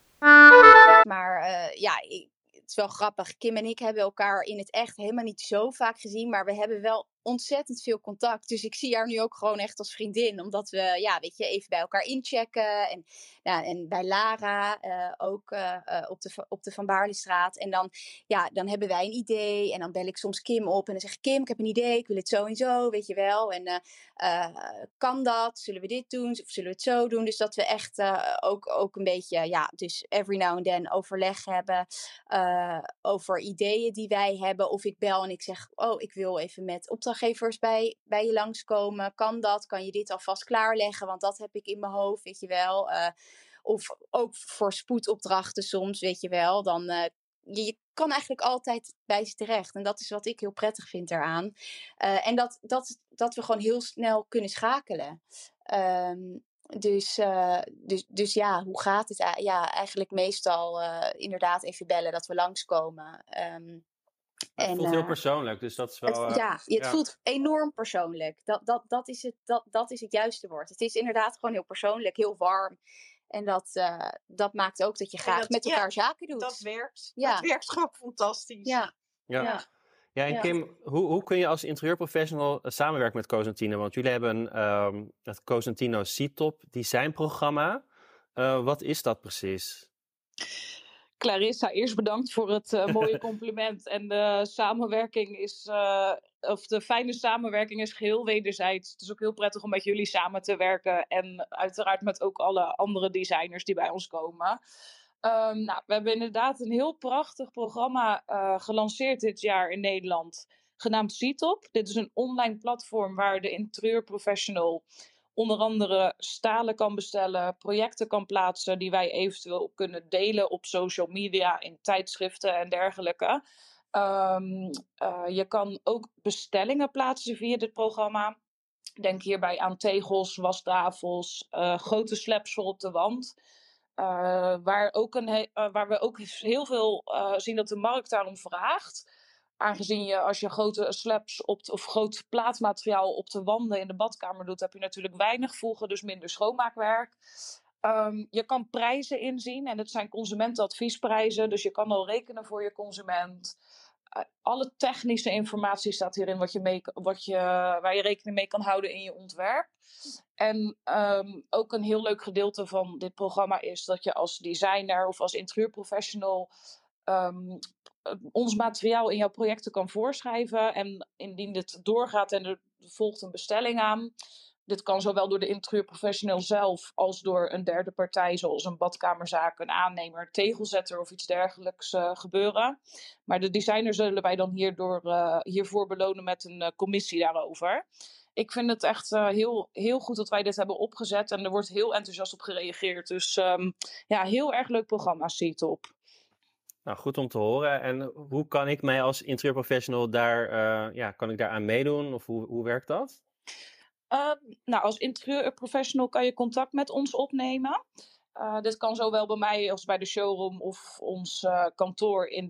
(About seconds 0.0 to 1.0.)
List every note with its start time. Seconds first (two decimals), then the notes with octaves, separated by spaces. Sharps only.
0.24 D4
0.51 B4
0.63 A4
0.75 A5
0.87 E5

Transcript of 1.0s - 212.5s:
Maar eh, ja, het is wel grappig. Kim en ik hebben elkaar in het echt helemaal niet zo vaak gezien. Maar we hebben wel ontzettend veel contact. Dus ik zie haar nu ook gewoon echt als vriendin. Omdat we, ja, weet je, even bij elkaar inchecken. En, ja, en bij Lara eh, ook eh, eh, op, de, op de Van Baarlestraat. En dan, ja, dan hebben wij een idee. En dan bel ik soms Kim op. En dan zeg ik, Kim, ik heb een idee. Ik wil het zo en zo, weet je wel. En kan dat? Zullen we dit doen? Of zullen we het zo doen? Dus dat we echt ook, ook een beetje, ja, dus every now and then overleg hebben. over ideeën die wij hebben. Of ik bel en ik zeg, oh, ik wil even met opdrachtgevers bij, bij je langskomen. Kan dat? Kan je dit alvast klaarleggen? Want dat heb ik in mijn hoofd, weet je wel. Eh, of ook voor spoedopdrachten soms, weet je wel. Dan, eh, je, kan eigenlijk altijd bij ze terecht. En dat is wat ik heel prettig vind eraan. Eh, en dat, dat, dat we gewoon heel snel kunnen schakelen. Ehm, dus, dus, dus ja, hoe gaat het? Ja, eigenlijk meestal inderdaad even bellen dat we langskomen. Ehm Het en, voelt heel eh, persoonlijk, dus dat is wel... het, eh, ja, het ja. voelt enorm persoonlijk. Dat, dat, dat, is het, dat, dat is het juiste woord. Het is inderdaad gewoon heel persoonlijk, heel warm. En dat, uh, dat maakt ook dat je graag dat, met elkaar ja, zaken doet. Dat werkt. Ja. Dat werkt gewoon fantastisch. Ja. Ja. Ja. Ja, en Ja. Kim, hoe, hoe kun je als interieurprofessional eh, samenwerken met Cosentino? Want jullie hebben ehm, het Cosentino C-Top designprogramma. Eh wat is dat precies? Clarissa, eerst bedankt voor het eh, mooie compliment. En de samenwerking is, eh, of de fijne samenwerking is geheel wederzijds. Het is ook heel prettig om met jullie samen te werken. En uiteraard met ook alle andere designers die bij ons komen. Ehm, nou, we hebben inderdaad een heel prachtig programma eh, gelanceerd dit jaar in Nederland. Genaamd C-Top. Dit is een online platform waar de interieurprofessional onder andere stalen kan bestellen, projecten kan plaatsen die wij eventueel kunnen delen op social media, in tijdschriften en dergelijke. Ehm, eh, je kan ook bestellingen plaatsen via dit programma. Denk hierbij aan tegels, wastafels, eh, grote voor op de wand. Eh, waar, ook een waar we ook heel veel zien dat de markt daarom vraagt. Aangezien je als je grote slabs op of groot plaatmateriaal op de wanden in de badkamer doet, heb je natuurlijk weinig voegen, dus minder schoonmaakwerk. Ehm, je kan prijzen inzien en het zijn consumentenadviesprijzen, dus je kan al rekenen voor je consument. Eh, alle technische informatie staat hierin wat je mee, wat je, waar je rekening mee kan houden in je ontwerp. En ehm, ook een heel leuk gedeelte van dit programma is dat je als designer of als interieurprofessional ehm, ons materiaal in jouw projecten kan voorschrijven. En indien dit doorgaat en er volgt een bestelling aan. Dit kan zowel door de interieurprofessional zelf als door een derde partij, zoals een badkamerzaak, een aannemer, tegelzetter of iets dergelijks eh, gebeuren. Maar de designer zullen wij dan hierdoor, eh, hiervoor belonen met een eh, commissie daarover. Ik vind het echt eh, heel, heel goed dat wij dit hebben opgezet en er wordt heel enthousiast op gereageerd. Dus ehm, ja, heel erg leuk programma, C-Top. Nou, goed om te horen. En hoe kan ik mij als interieurprofessional daar, eh, ja, kan ik daar aan meedoen? Of hoe, hoe werkt dat? Uh, nou, als interieurprofessional kan je contact met ons opnemen. Uh, dit kan zowel bij mij als bij de showroom of ons uh, kantoor in